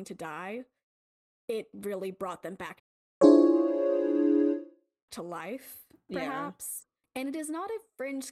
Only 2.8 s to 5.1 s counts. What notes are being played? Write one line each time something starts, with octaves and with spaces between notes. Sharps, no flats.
D4 E4 F4 G#4 C5 C#5